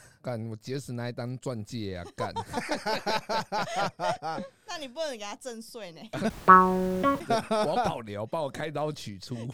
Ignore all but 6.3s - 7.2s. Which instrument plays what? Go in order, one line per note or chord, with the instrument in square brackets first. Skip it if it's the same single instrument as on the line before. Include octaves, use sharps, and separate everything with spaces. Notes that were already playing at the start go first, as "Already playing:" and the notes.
[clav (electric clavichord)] F#3
C#4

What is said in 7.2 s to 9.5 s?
我要保留，帮我开刀取出。